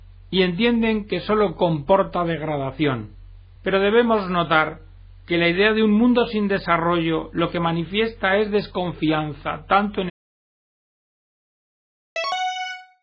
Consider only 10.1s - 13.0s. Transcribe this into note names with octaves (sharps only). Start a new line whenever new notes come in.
E5
C#6
F#5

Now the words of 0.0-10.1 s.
y entienden que sólo comporta degradación. Pero debemos notar que la idea de un mundo sin desarrollo lo que manifiesta es desconfianza tanto en